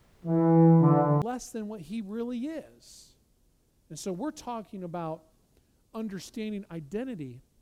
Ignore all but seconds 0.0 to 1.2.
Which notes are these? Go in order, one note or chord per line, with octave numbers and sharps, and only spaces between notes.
E3
D3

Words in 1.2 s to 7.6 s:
less than what he really is. And so we're talking about understanding identity.